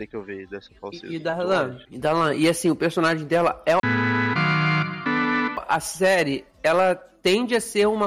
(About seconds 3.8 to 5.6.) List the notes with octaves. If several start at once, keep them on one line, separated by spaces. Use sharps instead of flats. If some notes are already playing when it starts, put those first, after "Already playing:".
A2 B3 G#4
D#3 F#3 F5 C6 D6
B3 D4 A4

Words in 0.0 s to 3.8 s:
que eu vi dessa Fall Season. E, e Darlan, e Darlan, e assim, o personagem dela é